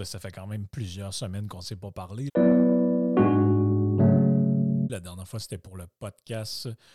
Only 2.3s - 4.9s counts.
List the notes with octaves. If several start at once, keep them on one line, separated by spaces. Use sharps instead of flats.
F#3 B3 E4 B4 D5
G#2 G#3 D4 F#4
C#3 F#3 A3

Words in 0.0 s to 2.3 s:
Ça fait quand même plusieurs semaines qu'on ne s'est pas parlé.